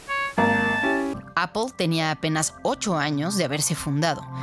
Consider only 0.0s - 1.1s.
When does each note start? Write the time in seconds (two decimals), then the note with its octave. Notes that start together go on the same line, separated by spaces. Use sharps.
0.08 C#5
0.38 G#1 A#3 A5 A#5
0.83 C#4 E4 G4